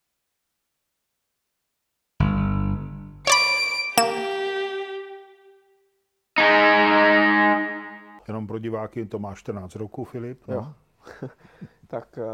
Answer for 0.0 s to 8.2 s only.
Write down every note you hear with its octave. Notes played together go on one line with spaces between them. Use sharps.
G1
C#5 D5 B5 D7
A#3 G4 E7
G#3 D#4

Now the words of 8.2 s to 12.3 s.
Jenom pro diváky, to má 14 roku, Filip. No? Jo. tak